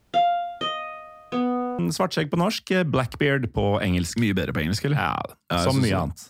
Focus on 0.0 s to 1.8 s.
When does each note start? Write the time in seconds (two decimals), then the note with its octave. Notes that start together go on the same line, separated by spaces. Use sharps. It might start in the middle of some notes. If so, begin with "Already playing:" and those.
0.14 F5
0.61 D#5
1.32 B3